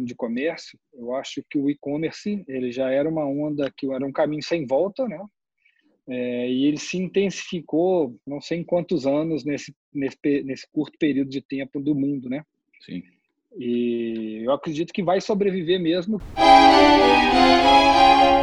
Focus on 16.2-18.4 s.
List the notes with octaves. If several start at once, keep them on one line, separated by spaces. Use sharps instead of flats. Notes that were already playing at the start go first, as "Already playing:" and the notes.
C#4 E4 G#4 G5
D4 G4 F#5
B3 D#4 G4 G#5
C4 F4 G#4 F#5
C#4 E4 G#4 G#5
C#4 F4 G#4 G5